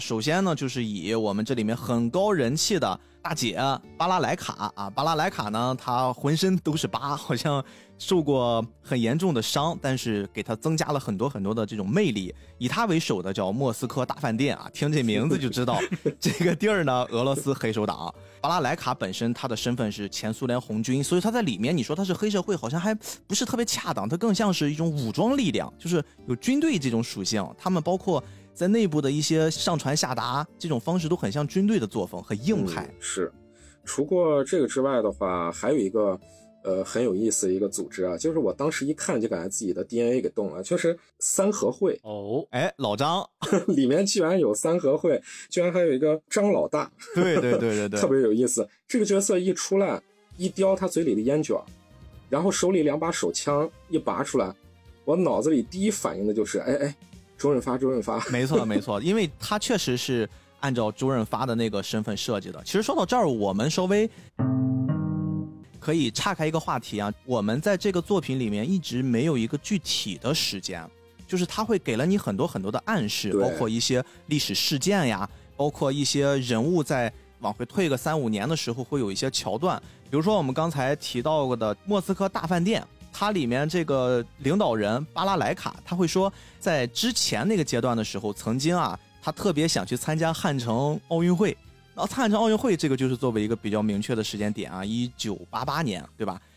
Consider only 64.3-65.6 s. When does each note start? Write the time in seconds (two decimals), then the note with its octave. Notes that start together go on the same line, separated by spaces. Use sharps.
64.39 A2 C3
64.89 G2 D#3